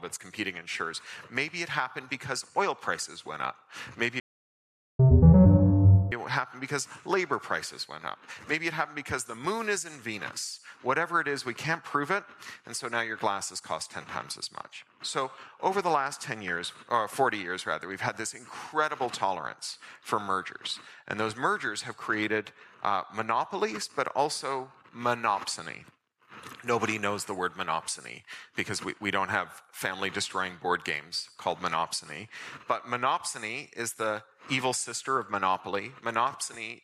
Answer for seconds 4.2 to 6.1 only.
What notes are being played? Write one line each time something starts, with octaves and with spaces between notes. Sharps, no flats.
C3
E2
E3
F#3
G2